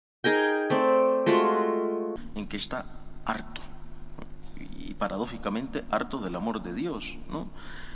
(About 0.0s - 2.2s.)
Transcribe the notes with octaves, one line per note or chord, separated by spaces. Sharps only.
D#4 G#4 A#4 G5
A3 C4 D5
G#3 A3 F4 F#4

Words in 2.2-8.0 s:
en que está harto y paradójicamente harto del amor de Dios, ¿no?